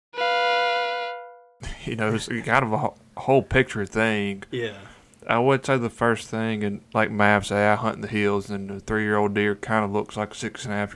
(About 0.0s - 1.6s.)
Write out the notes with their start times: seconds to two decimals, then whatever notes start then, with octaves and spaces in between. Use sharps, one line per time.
0.15 B4 F5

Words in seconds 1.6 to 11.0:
you know, it's kind of a whole picture thing. Yeah, I would say the first thing, and like Mav say, I hunt in the hills, and the three year old deer kind of looks like a six and a half